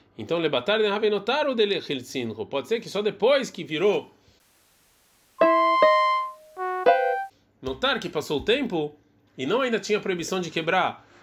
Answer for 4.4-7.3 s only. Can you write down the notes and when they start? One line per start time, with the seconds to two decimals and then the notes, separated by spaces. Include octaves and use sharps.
5.41 E4 E5 C6
5.82 D#5
6.58 F#4
6.86 B4 C5 F5 G5